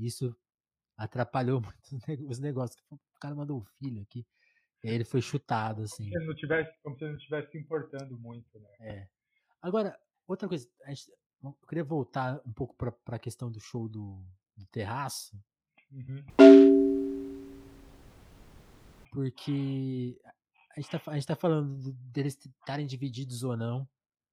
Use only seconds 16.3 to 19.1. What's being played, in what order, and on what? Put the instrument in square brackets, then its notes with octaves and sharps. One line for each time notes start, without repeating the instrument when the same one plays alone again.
[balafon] C#4 G4 E5